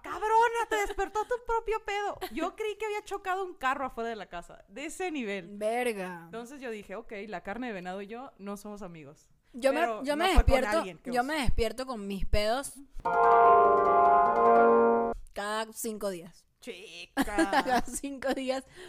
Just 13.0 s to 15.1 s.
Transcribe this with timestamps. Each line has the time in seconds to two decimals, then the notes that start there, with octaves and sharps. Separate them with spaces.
13.05 F3 A#4
13.13 G#4
13.23 G#3 G4
13.31 F4 G#4
13.45 G2
13.64 G2
13.77 G4
13.85 F3 F4 G#4
14.05 G#3
14.25 A#2 F4 G#4
14.36 F4 G#4
14.45 A#2 G4 A#4
14.55 C#4 F4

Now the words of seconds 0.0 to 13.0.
cabrona, te despertó tu propio pedo. Yo creí que había chocado un carro afuera de la casa, de ese nivel. Verga. Entonces yo dije, ok, la carne de venado y yo no somos amigos. Yo Pero me, yo no me despierto, alguien, yo me despierto con mis pedos